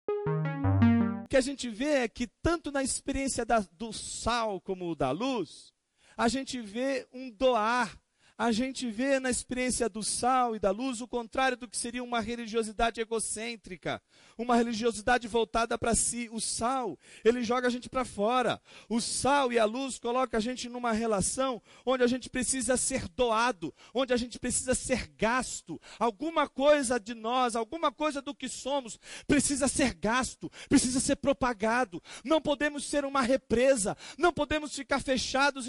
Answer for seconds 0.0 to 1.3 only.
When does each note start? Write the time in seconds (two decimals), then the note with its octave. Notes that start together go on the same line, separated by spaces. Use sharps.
0.08 G#4
0.26 D#3
0.45 C#4
0.64 G2
0.82 A#3
1.00 G3